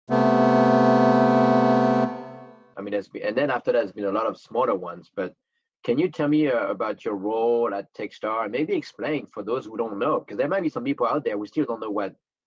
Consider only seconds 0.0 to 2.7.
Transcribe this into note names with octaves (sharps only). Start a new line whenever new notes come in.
C3 A3 B3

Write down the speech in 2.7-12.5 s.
I mean, there's been, and then after that, there's been a lot of smaller ones. But can you tell me uh, about your role at Techstar maybe explain for those who don't know, because there might be some people out there who still don't know what